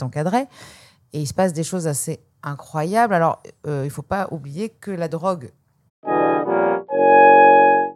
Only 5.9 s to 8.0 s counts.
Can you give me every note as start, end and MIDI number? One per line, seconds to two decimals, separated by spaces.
6.05 6.38 40
6.05 6.38 47
6.05 6.38 50
6.05 6.38 55
6.05 6.38 75
6.05 6.38 80
6.44 6.75 41
6.44 6.75 46
6.44 6.75 55
6.44 6.75 58
6.44 6.75 59
6.44 6.75 61
6.91 7.86 30
6.91 7.86 70
6.91 7.86 73
6.91 7.86 80